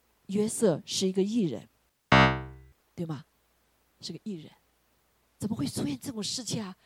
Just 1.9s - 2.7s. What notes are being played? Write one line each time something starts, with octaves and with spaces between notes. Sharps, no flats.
C2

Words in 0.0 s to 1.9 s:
约瑟是一个艺人，